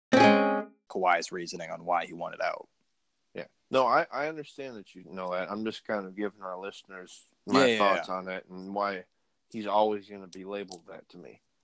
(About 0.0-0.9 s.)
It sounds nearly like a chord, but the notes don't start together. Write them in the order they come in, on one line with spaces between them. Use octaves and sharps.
C4 C#4 G#4 G#3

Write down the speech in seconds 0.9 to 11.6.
Kawhi's reasoning on why he wanted out. Yeah. No, I, I understand that you know that. I'm just kind of giving our listeners my Yeah, yeah, thoughts on it and why he's always going to be labeled that to me.